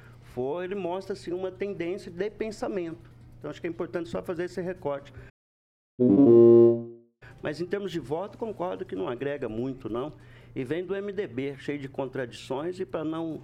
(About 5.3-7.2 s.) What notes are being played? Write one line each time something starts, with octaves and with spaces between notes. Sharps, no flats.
B2
G2
C#3
A#2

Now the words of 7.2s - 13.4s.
Mas, em termos de voto, concordo que não agrega muito, não. E vem do MDB, cheio de contradições e para não...